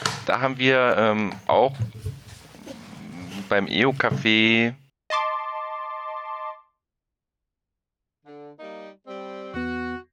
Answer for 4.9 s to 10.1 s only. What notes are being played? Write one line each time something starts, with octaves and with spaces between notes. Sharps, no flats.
D#5 A5 C6 D6
D3
G3 A#3 D#4
G3 C4
E2 B3 F#4